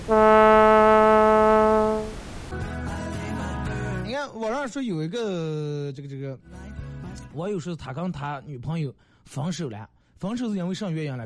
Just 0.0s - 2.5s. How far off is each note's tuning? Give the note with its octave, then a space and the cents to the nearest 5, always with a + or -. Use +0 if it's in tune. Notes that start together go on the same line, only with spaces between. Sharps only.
A3 -25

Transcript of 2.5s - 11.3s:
你看网上说有一个这个这个网友说他跟他女朋友分手了，分手是因为啥原因了？